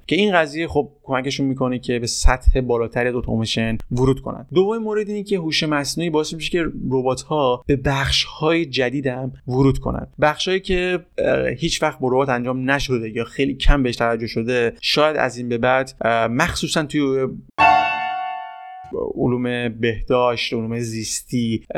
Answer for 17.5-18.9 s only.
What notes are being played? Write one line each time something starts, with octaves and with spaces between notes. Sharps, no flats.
F5 F#5 A5 C#6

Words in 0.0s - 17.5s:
که این قضیه خب کمکشون می‌کنه که به سطح بالاتری از اتوماسیون ورود کنن. دومین مورد اینه که هوش مصنوعی باعث میشه که ربات ها به بخش های جدید هم ورود کنن. بخش هایی که هیچ وقت با ربات انجام نشده یا خیلی کم بهش توجه شده شاید از این به بعد مخصوصا توی